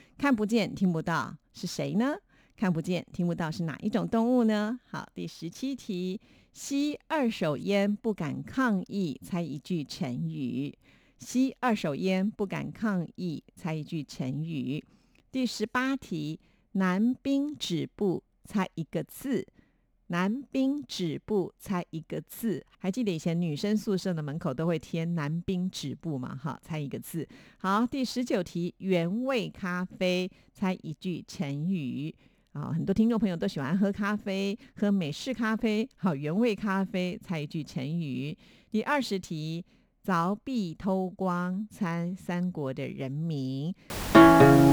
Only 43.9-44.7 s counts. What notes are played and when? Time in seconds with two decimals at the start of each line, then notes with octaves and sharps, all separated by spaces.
44.15 E3 C#4
44.40 C#3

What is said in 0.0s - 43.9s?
看不见听不到是谁呢？看不见听不到是哪一种动物呢？好，第十七题，吸二手烟不敢抗议，猜一句成语。吸二手烟不敢抗议，猜一句成语。第十八题，男兵止步，猜一个字。男兵止步，猜一个字。还记得以前女生宿舍的门口都会贴“男兵止步”吗？哈，猜一个字。好，第十九题，原味咖啡，猜一句成语。啊，很多听众朋友都喜欢喝咖啡，喝美式咖啡。好，原味咖啡，猜一句成语。第二十题。凿壁偷光，猜三国的人名。